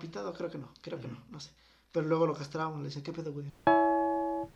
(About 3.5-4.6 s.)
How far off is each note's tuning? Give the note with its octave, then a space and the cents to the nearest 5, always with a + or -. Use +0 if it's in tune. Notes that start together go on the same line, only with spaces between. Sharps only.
E4 +0 C#5 +20 G#5 +35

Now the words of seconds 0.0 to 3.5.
pintado creo que no, creo que no, no sé. Pero luego lo castrábamos, le decía, ¿qué pedo, güey?